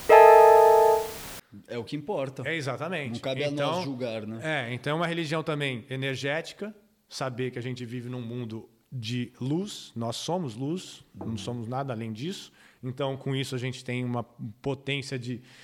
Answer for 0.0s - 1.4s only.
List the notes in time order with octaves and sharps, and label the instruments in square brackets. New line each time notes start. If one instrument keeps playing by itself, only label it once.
[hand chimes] A4 A#4 D#5 E5 G#5 A5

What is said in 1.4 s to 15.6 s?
É o que importa. é exatamente. Não cabe a nós julgar, né? É, então é uma religião também energética, saber que a gente vive num mundo de luz, nós somos luz, não somos nada além disso. Então, com isso, a gente tem uma potência de